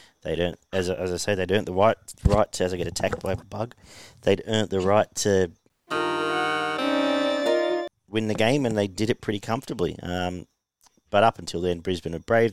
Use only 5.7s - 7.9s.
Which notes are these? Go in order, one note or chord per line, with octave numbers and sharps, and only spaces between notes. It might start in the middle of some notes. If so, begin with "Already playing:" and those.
G2 D#3 F4 A#4
F#5
C4 C#4 D#4 D5 A6
D#4 F4 A#4 F5